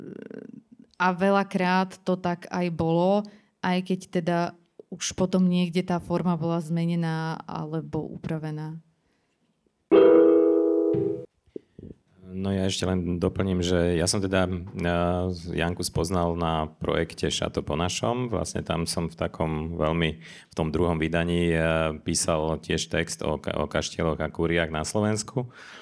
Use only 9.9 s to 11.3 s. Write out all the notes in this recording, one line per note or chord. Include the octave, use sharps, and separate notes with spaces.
E4 G4 G#4 A#4 B4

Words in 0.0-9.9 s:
a veľakrát to tak aj bolo, aj keď teda už potom niekde tá forma bola zmenená alebo upravená.